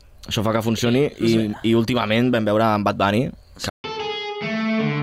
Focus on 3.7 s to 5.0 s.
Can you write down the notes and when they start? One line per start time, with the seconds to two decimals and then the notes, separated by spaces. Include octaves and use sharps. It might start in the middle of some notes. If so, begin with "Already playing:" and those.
3.85 A4
4.00 G#4
4.42 A3
4.79 D3